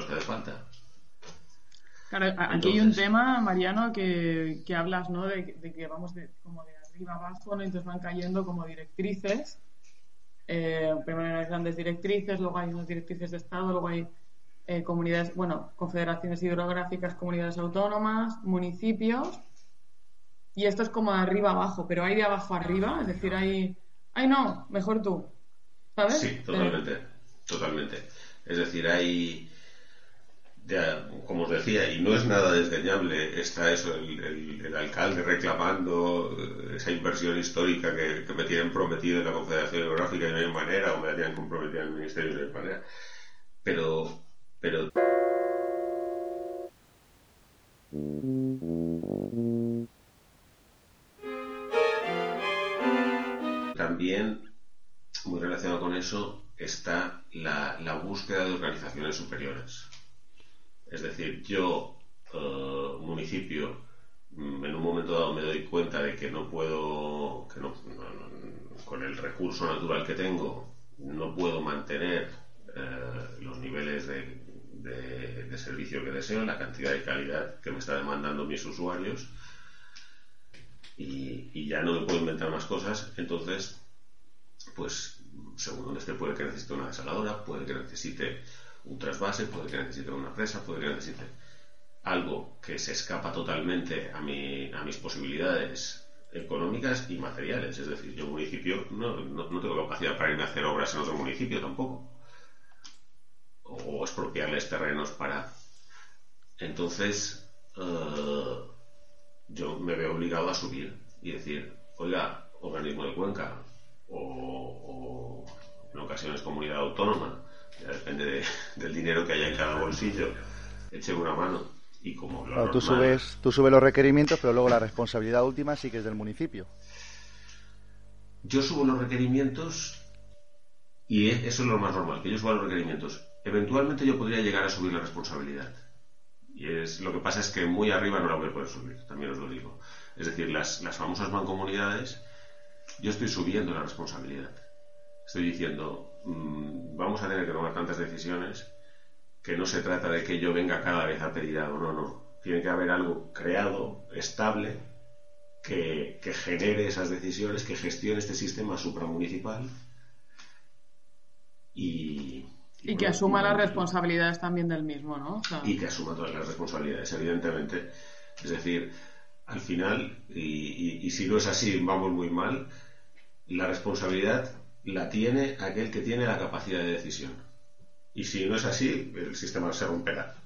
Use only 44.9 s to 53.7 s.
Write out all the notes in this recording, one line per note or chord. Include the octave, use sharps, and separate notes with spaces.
F4 F#4 B4 C#5 D#5 F5
D2
C3
E2
G1
A#2
C4 G#4
A4 A#4 C#5 D#5 G#5 A5
F3 B3 G4 A4 F5
G4 G#4 D5 G#5 C6
B3 C4 G4 B4 F5 A5
B3 D#4 D#5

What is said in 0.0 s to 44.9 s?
que hace falta. Claro, aquí hay un tema, Mariano, que, que hablas, ¿no? De, que vamos de, como de arriba abajo, ¿no? Entonces van cayendo como directrices. Eh, primero hay grandes directrices, luego hay unas directrices de Estado, luego hay eh, comunidades, bueno, confederaciones hidrográficas, comunidades autónomas, municipios. Y esto es como de arriba abajo, pero hay de abajo arriba, es decir, hay ay no, mejor tú. ¿Sabes? Sí, totalmente, totalmente. Es decir, hay, como os decía, y no es nada desdeñable, está eso, el, alcalde reclamando eh, esa inversión histórica que, me tienen prometido en la Confederación Geográfica y no hay manera, o me habían comprometido en el Ministerio de manera. Pero, pero